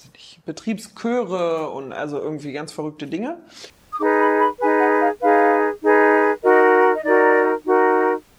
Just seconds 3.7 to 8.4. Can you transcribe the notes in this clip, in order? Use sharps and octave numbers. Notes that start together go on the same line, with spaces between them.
D#6
D#4 G#4 B4 D6
B5
B5
D#4 G#4 B4 G#5
F#5
F5
D#4 G#4 B4 F5
D#4 G#4 B4
D#4 F#4 A#4 D#5
D#5
D#4 F#4 A#4 D5
D#4 F#4 A#4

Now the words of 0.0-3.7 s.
ich nicht, Betriebschöre und also irgendwie ganz verrückte Dinge.